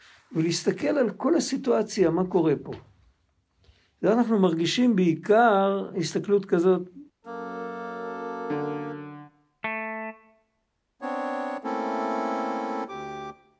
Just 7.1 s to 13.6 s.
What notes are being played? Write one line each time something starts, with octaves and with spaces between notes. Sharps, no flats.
F#2 A#3 A4
D3
A3
B3 C4 D4 C#5
A3 A#3 C4 C#4 E4 A4
D2 G4 D6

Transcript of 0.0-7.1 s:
ולהסתכל על כל הסיטואציה, מה קורה פה. אנחנו מרגישים בעיקר הסתכלות כזאת